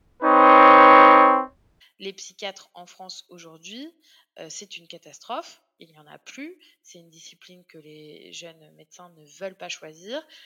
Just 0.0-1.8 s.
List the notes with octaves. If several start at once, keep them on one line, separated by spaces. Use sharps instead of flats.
C4 D#4 B4 C#5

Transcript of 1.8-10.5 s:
les psychiatres en France aujourd'hui, c'est une catastrophe il n'y en a plus. C'est une discipline que les jeunes médecins ne veulent pas choisir